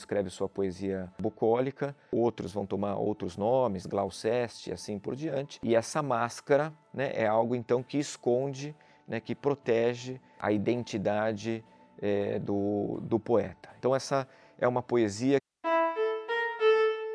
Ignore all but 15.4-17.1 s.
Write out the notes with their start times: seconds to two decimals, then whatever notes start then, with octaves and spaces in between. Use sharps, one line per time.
15.64 E4
15.96 A4
16.28 A#4
16.60 A4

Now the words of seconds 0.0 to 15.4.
escreve sua poesia bucólica, outros vão tomar outros nomes, Glauceste e assim por diante. E essa máscara né, é algo então que esconde né, que protege a identidade é, do, do poeta. Então, essa é uma poesia